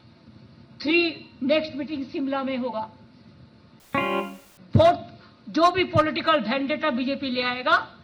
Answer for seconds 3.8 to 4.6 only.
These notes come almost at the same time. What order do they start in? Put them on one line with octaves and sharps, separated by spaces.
C#4 F4 G3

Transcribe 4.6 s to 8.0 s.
जो भी पॉलिटिकल वेंडेटा बीजेपी ले आएगा,